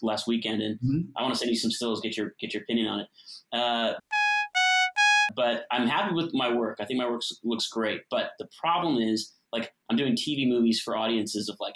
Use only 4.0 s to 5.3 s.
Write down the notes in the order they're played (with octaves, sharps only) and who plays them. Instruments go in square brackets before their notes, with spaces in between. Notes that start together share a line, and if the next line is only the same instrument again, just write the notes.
[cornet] G#5
F#5
G#5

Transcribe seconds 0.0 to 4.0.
last weekend, and Mhm. I want to send you some stills. Get your get your opinion on it. Uh,